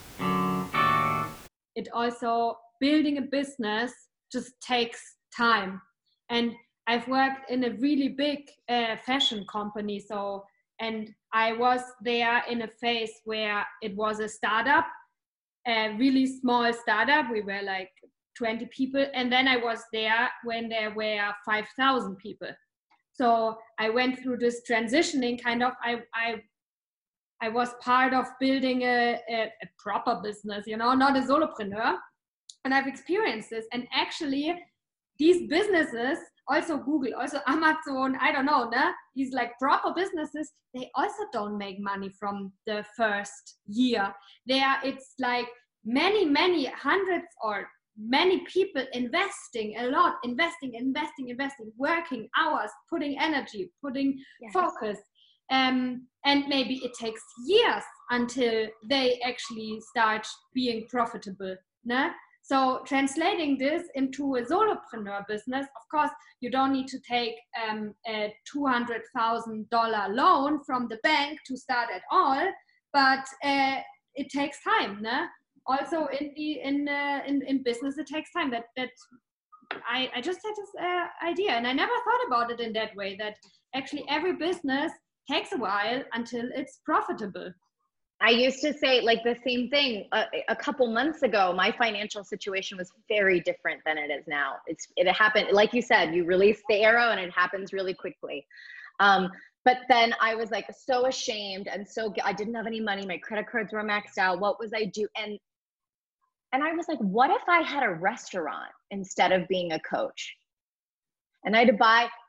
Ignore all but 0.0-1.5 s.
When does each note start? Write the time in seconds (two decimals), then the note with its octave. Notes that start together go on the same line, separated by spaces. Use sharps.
0.19 F#2 D3
0.74 D#2 A2 D4 F#4 A4